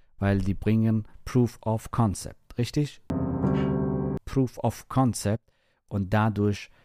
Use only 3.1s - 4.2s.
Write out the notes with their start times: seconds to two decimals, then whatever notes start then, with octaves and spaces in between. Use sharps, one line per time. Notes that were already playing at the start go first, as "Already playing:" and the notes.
Already playing: F#1 E2 C3 G3
3.43 D2 C3 G3